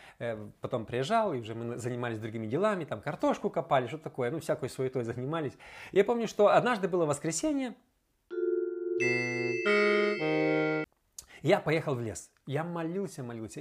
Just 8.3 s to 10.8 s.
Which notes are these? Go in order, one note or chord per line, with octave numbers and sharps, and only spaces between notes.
F4 F#4 A4
B2 B6 C7 E7
G#3 F6 B6 C#7
D#3 D#4 G4 C5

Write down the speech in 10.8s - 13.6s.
я поехал в лес. Я молился, молился.